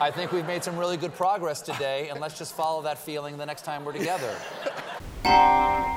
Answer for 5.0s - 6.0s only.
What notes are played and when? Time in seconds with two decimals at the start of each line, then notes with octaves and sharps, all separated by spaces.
5.25 C4 D4 F4 G4 F#5 A5 A#5 C6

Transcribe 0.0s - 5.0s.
I think we've made some really good progress today, and let's just follow that feeling the next time we're together.